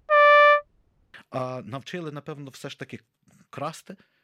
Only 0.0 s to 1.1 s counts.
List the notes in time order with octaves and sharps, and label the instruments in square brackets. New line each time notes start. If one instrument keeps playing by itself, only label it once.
[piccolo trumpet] D5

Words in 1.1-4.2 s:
а навчили, напевно, все ж таки красти.